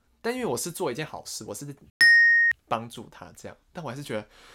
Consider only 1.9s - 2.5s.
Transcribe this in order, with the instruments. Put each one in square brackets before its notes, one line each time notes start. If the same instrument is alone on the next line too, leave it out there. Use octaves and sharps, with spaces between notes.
[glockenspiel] A#6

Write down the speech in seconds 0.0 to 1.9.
但因为我是做一件好事，我是